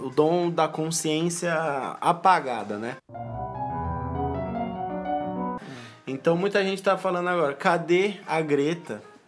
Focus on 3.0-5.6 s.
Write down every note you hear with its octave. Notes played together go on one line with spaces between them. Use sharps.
A#2
F5
C2
F#5
G3
C3 G#5
E2
E2 G5
C3
C#3 F#5
F#3 E5
A#3
F5
F#3
F#3 F#5
D4
D4 F#5
F#3
B3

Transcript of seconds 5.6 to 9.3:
Hum. Então muita gente tá falando agora, cadê a Greta?